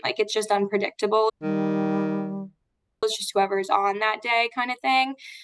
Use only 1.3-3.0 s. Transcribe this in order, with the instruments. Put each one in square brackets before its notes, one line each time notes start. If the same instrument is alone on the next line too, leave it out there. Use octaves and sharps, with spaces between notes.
[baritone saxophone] D#3 [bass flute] G3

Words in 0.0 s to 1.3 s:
Like it's just unpredictable.